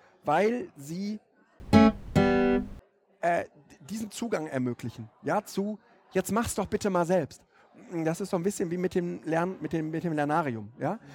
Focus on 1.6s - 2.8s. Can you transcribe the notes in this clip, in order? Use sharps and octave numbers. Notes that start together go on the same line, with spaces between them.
A3 C#4
G3 B3